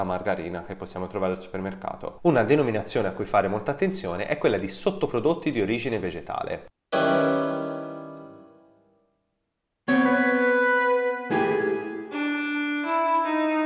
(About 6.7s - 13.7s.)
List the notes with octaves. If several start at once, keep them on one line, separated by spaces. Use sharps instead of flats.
D#3 G3 C#4 E4 B4
B3 C4 C#5
B4
A3 E4 G4 G#4
D4
E4
D#4